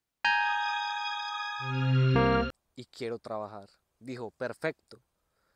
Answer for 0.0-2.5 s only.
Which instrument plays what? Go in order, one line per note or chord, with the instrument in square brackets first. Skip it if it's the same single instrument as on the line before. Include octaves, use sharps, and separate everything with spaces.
[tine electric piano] G#5 A#5 G6 [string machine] D#6 G#6
[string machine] C3 F6
[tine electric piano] C2 A#3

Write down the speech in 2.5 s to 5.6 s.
y quiero trabajar. Dijo, perfecto.